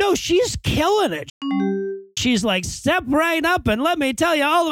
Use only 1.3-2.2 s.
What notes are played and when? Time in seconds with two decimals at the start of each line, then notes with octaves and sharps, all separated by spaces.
1.42 C#4
1.51 G3
1.60 G4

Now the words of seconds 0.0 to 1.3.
No, she's killing it.